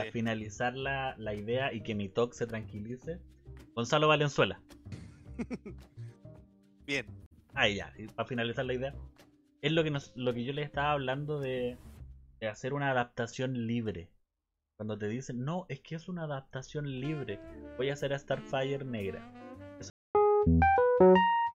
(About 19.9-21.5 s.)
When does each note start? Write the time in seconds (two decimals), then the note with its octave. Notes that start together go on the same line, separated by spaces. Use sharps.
20.15 G#4
20.47 E2
20.62 G5
20.78 B4
21.00 F#3
21.15 A#5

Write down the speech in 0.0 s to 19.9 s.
Sí. finalizar la, la idea y que mi talk se tranquilice, Gonzalo Valenzuela. Bien. Ahí ya, para finalizar la idea. Es lo que, nos, lo que yo les estaba hablando de, de hacer una adaptación libre. Cuando te dicen, no, es que es una adaptación libre. Voy a hacer a Starfire negra. Es